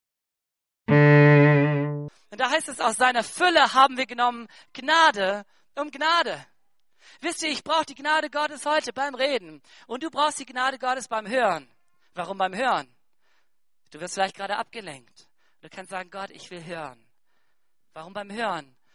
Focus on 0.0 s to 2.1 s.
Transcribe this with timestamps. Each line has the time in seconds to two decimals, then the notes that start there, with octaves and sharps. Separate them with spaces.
0.88 D3